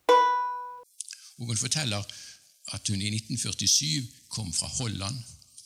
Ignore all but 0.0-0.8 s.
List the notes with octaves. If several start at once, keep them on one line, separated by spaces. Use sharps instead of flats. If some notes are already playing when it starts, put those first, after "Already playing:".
B4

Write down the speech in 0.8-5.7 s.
Og Hun forteller at hun i 1947 kom fra Holland,